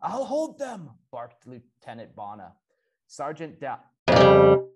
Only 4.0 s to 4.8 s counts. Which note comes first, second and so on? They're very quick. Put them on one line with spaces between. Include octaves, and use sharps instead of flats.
F2 A#2 G3 C#3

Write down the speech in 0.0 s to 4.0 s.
I'll hold them, barked Lieutenant Bonner. Sergeant da-